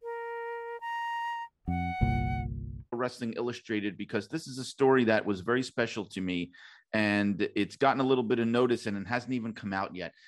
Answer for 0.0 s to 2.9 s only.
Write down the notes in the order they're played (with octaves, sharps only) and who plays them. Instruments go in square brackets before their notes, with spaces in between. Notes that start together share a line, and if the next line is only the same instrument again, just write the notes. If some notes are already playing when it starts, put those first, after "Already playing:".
[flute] A#4
A#5
[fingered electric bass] F2 [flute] F#5
[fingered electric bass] G1 C2 A#2